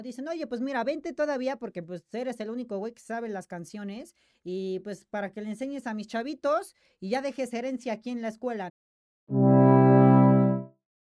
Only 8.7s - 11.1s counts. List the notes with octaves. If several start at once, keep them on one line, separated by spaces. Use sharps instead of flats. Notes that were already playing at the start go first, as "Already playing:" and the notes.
C3 G3 E4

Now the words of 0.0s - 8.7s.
Dicen, oye, pues mira, vente todavía porque pues eres el único güey que sabe las canciones y pues para que le enseñes a mis chavitos y ya dejes herencia aquí en la escuela,